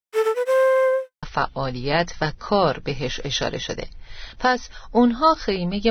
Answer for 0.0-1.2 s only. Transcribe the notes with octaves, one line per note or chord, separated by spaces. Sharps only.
A4
A4
B4
C5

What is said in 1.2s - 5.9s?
فعالیت و کار بهش اشاره شده. پس اونها خیمه